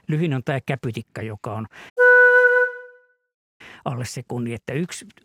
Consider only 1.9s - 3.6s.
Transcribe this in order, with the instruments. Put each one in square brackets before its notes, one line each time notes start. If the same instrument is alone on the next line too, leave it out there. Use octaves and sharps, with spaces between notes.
[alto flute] B4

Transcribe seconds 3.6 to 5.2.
alle sekunnin. Että yksi